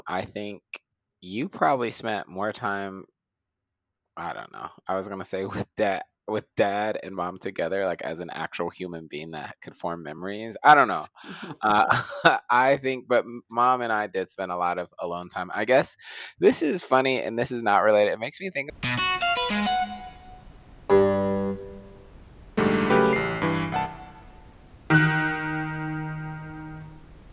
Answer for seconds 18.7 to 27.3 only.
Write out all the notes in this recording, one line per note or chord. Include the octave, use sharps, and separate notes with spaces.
B2
F#4
F5
B4
G#3
F#5
G2
A#1 G#2 D3 G3 A3
C#3 F#3 A3 G4 B4
A1 C7
G2 E3
C2 F#5 A5
D#3 F#6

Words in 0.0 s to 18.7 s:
I think you probably spent more time. I don't know. I was gonna say with dad, with dad and mom together, like as an actual human being that could form memories. I don't know. Uh, I think, but mom and I did spend a lot of alone time. I guess this is funny and this is not related. It makes me think